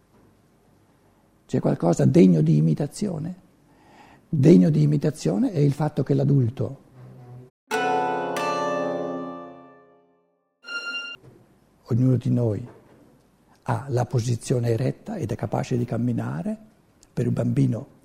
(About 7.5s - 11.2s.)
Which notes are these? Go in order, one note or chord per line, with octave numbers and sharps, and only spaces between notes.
F2 C#3 C4 A4 B4 F#5
D5 A5
F6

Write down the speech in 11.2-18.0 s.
ognuno di noi, ha la posizione eretta ed è capace di camminare, per un bambino